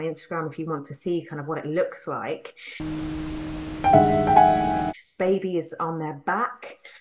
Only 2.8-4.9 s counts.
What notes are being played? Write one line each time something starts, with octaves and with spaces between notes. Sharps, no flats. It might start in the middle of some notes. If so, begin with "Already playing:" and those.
Already playing: D#3
G5
G2 D#3 G#3 E5 F#5
G5
F#5 G#5